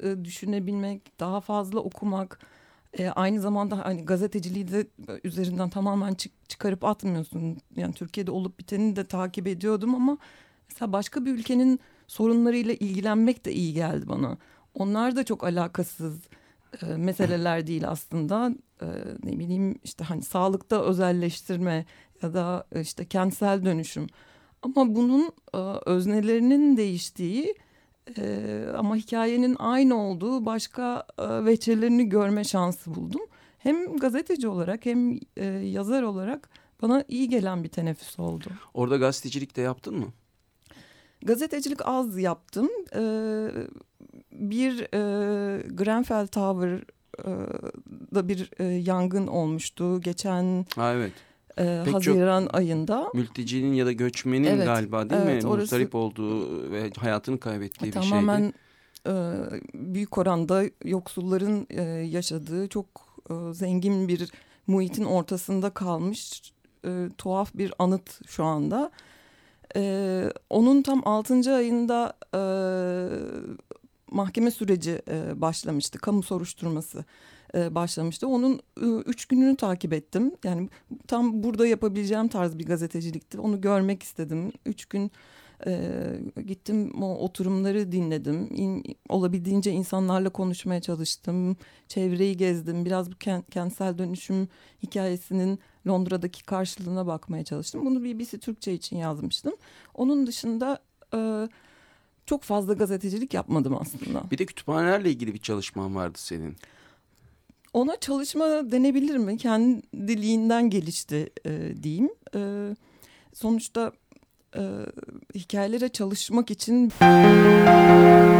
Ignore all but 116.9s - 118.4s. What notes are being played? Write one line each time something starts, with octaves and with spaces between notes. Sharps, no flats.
F3 G5
G#3
G#3
F3 F5
F3